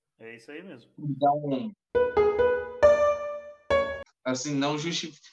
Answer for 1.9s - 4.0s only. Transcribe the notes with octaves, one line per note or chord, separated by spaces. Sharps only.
B4
G#4
B4
D5
C#5